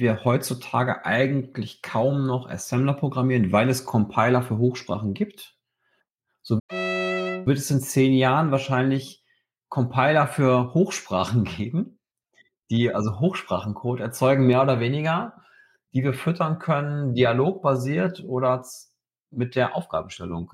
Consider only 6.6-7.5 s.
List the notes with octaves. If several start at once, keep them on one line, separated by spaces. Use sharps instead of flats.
F#3 E5